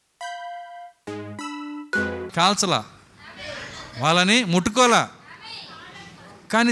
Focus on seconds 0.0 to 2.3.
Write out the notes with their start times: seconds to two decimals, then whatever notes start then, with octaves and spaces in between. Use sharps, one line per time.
0.21 F5 B5 G6
1.07 G#2 G#3
1.39 D4 B5 E6
1.93 F2 G#3 F#4 B4 F#6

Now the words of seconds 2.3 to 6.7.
కాల్చలా? వాళ్ళని ముట్టుకోలా? కానీ